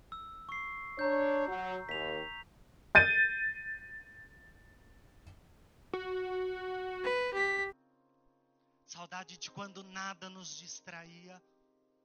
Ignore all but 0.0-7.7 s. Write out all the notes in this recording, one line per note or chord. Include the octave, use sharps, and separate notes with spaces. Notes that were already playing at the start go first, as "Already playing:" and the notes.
E6
C#6 C7
D4 C#5 A#5 G6
F#3
D#2 B6 F7
G6 A6 D#7
F#4
B4
G4 B6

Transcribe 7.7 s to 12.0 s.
Saudade de quando nada nos distraía,